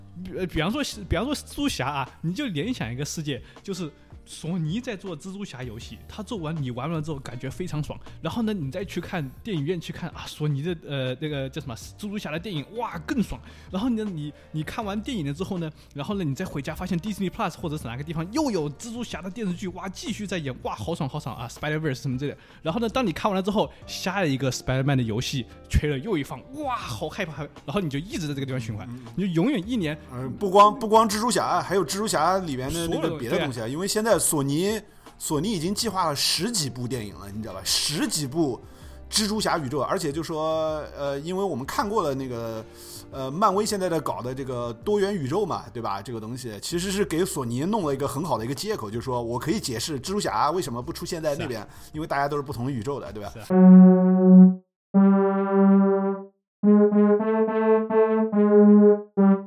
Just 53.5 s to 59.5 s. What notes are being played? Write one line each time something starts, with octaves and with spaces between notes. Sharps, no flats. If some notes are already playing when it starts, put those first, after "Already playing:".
Already playing: F#3
G3
G#3
G#3
A3
A3
A3
G#3
G3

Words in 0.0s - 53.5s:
比比方说比方说蜘蛛侠啊，你就联想一个世界，就是。索尼在做蜘蛛侠游戏，他做完你玩完了之后感觉非常爽，然后呢，你再去看电影院去看啊，索尼的呃那个叫什么蜘蛛侠的电影，哇更爽。然后呢，你你看完电影了之后呢，然后呢，你再回家发现 Disney Plus 或者是哪个地方又有蜘蛛侠的电视剧，哇继续在演，哇好爽好爽啊，Spider Verse 什么之类的。然后呢，当你看完了之后，下一个 Spider Man 的游戏吹了又一放，哇好害怕，然后你就一直在这个地方循环，你就永远一年，嗯不光不光蜘蛛侠，还有蜘蛛侠里面的那个别的东西啊，因为现在。索尼，索尼已经计划了十几部电影了，你知道吧？十几部蜘蛛侠宇宙，而且就说呃，因为我们看过了那个。呃，漫威现在在搞的这个多元宇宙嘛，对吧？这个东西其实是给索尼弄了一个很好的一个借口，就是说我可以解释蜘蛛侠为什么不出现在那边，因为大家都是不同宇宙的，对吧？